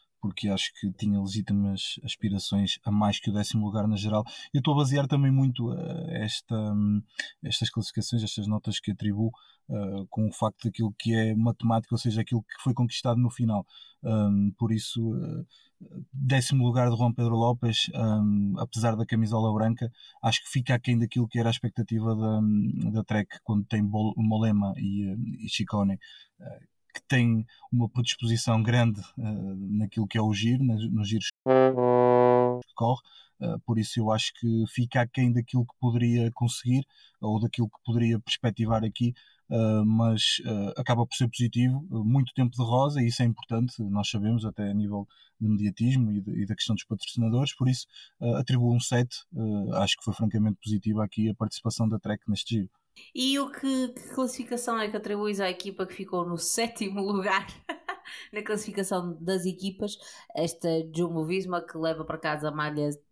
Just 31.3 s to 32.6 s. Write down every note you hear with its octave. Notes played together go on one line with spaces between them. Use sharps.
C3
B2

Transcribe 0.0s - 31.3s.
porque acho que tinha legítimas aspirações a mais que o décimo lugar na geral. Eu estou a basear também muito esta, estas classificações, estas notas que atribuo uh, com o facto daquilo que é matemática, ou seja, aquilo que foi conquistado no final. Um, por isso, uh, décimo lugar de Juan Pedro Lopes, um, apesar da camisola branca, acho que fica aquém daquilo que era a expectativa da, da Trek quando tem Molema e, e Chicone. Uh, que tem uma predisposição grande uh, naquilo que é o giro, nos, nos giros